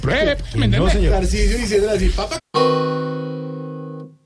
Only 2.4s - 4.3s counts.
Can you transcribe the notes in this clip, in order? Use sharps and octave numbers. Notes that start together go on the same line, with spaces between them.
D#3 C4 F#4 B4